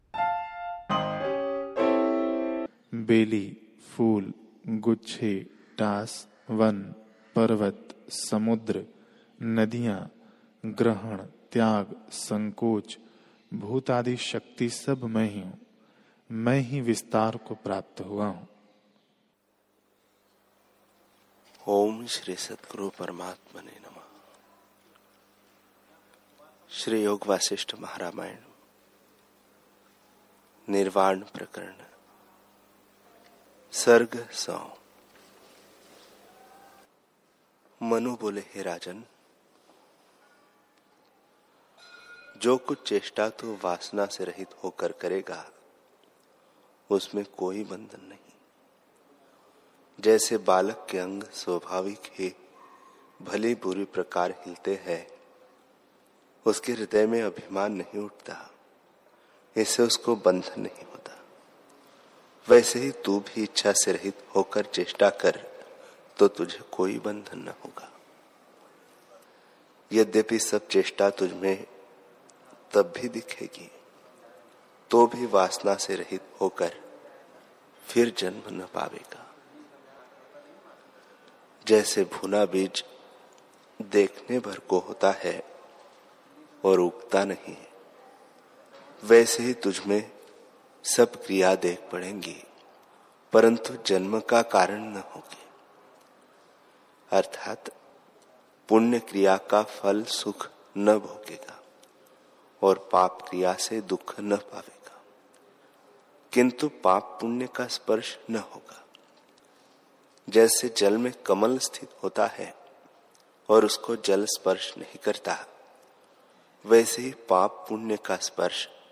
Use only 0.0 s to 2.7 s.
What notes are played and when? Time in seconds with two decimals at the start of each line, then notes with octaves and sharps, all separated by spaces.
0.14 F5 A5
0.90 G#1 D#4 G5 C6 D#6 F#7
1.20 C#4 G4
1.76 C4 E4 G4 A4 C5 C#5